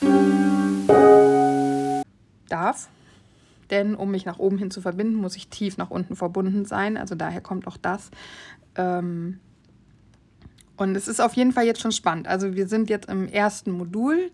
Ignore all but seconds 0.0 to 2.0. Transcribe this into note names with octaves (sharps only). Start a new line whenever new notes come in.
G2 C#4 G4
C#3 G#4 D#5 F#5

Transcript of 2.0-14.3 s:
darf. Denn um mich nach oben hin zu verbinden, muss ich tief nach unten verbunden sein. Also daher kommt auch das. Ähm, und es ist auf jeden Fall jetzt schon spannend. Also wir sind jetzt im ersten Modul.